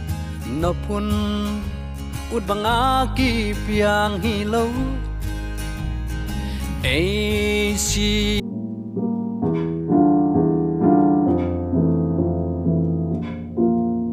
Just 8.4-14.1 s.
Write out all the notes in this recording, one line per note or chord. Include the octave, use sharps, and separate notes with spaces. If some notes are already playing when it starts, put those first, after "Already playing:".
Already playing: A2 G3 A#3
A2
G3 A#3
E2
D3 G3 D4 F4
E2
D3 G3 D4 F4
F2
C3 E3 A3
F2
C3 E3 A3
A#1
A#2 F3 A#3 F4